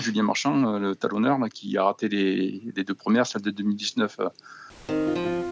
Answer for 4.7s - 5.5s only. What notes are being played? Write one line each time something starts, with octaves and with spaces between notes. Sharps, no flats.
D#3 C4
F4
F3
F4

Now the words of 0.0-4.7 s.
Julien Marchand, le talonneur, qui a raté les, les, deux premières, celle de 2019,